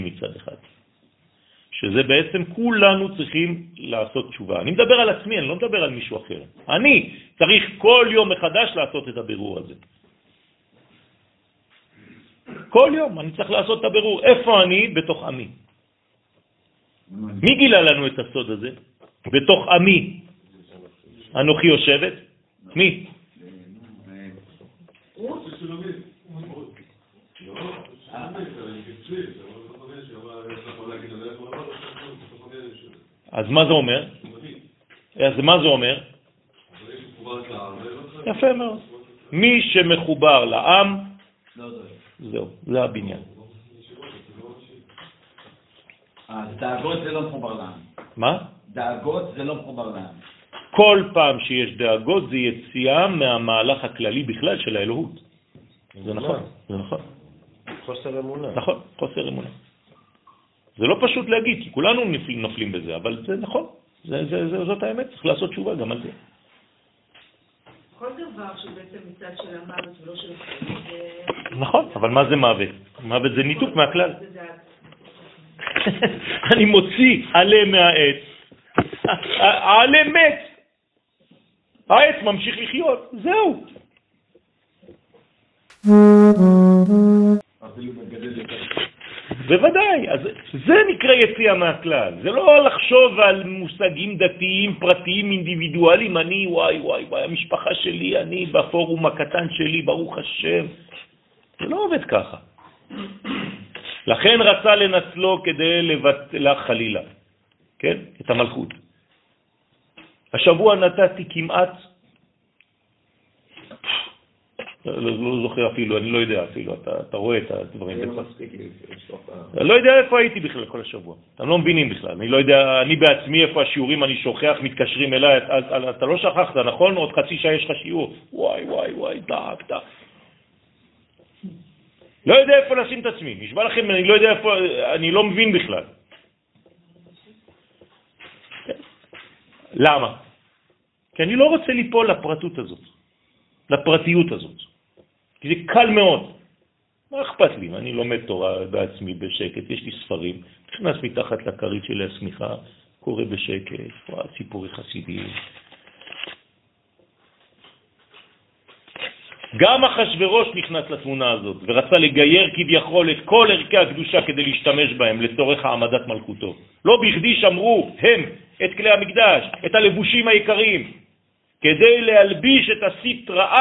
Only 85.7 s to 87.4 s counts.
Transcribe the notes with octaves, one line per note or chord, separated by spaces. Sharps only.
G#3
F#3
G#3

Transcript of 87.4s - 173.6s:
בוודאי, אז זה נקרא יציאה מהכלל. זה לא לחשוב על מושגים דתיים, פרטיים, אינדיבידואליים, אני, וואי, וואי, וואי, המשפחה שלי, אני בפורום הקטן שלי, ברוך השם. זה לא עובד ככה. לכן רצה לנצלו כדי לבטלה חלילה, כן? את המלכות. השבוע נתתי כמעט, לא, לא זוכר אפילו, אני לא יודע אפילו, אתה, רואה את הדברים. ה- אני לא יודע איפה הייתי בכלל כל השבוע. אתם לא מבינים בכלל. אני לא יודע, אני בעצמי, איפה השיעורים, אני שוכח, מתקשרים אליי, אתה, לא שכחת, נכון? עוד חצי שעה יש לך שיעור. וואי, וואי, וואי, דאג, דאג. לא יודע איפה לשים את עצמי. נשבע לכם, אני לא יודע איפה, אני לא מבין בכלל. למה? כי אני לא רוצה ליפול לפרטות הזאת, לפרטיות הזאת. כי זה קל מאוד. מה אכפת לי? אני לומד תורה בעצמי בשקט, יש לי ספרים, נכנס מתחת לכרית של השמיכה, קורא בשקט, סיפורי חסידים. גם אחשוורוש נכנס לתמונה הזאת ורצה לגייר כביכול את כל ערכי הקדושה כדי להשתמש בהם לצורך העמדת מלכותו. לא בכדי שמרו הם את כלי המקדש, את הלבושים היקרים, כדי להלביש את הסיטרא